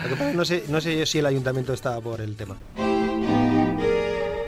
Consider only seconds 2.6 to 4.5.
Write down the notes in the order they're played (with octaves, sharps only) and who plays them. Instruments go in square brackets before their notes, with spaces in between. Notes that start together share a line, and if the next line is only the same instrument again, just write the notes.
[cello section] A3 E4 G4 C5
A2 F3 B3 D#4 G4
G#4 A#4 D5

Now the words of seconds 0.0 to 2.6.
No sé, no sé yo si el ayuntamiento estaba por el tema.